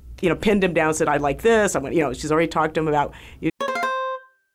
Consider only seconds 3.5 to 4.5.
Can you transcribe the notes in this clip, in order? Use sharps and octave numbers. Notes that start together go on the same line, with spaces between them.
C#5
C5
F5
C5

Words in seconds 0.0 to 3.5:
You know, pinned him down, said, "I like this." I'm, you know, she's already talked to him about,